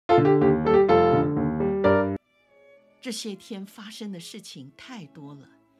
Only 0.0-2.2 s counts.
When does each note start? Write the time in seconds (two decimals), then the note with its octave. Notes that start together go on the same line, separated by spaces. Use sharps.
0.09 F4 A4
0.18 D3
0.25 G4
0.41 D#2 G4
0.65 G3 A4
0.74 G4
0.89 F1 F4 A4
1.13 D3
1.37 D#2
1.60 G3
1.84 G2 A#4 D5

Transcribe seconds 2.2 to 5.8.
：“这些天发生的事情太多了，